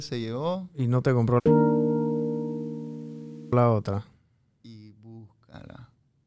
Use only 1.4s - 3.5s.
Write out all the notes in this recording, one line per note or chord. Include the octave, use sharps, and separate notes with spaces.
D#3 A#3 D4 A#4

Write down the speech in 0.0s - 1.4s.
se llevó Y no te compró